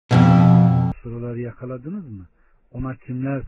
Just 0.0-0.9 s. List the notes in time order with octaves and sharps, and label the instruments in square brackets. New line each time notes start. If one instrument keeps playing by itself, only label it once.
[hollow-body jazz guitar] F2 G#2 B2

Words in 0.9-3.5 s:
soruları yakaladınız mı? Ona kimler